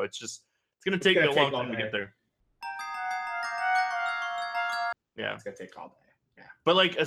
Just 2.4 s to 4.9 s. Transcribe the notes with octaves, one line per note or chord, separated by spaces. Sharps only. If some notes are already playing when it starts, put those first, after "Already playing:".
G5 A#5
D#6 G#6 C7
F#5 A#5
D#6 G#6 C7
F5 A#5
D6 G6 A#6
F#5 A#5
D6 G6 A#6
F5 C#6
E6 G#6
C#6
E6 G#6
F5 A#5
D6 F6 G#6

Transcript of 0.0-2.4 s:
It's just it's gonna take gonna me a long take all time to get there.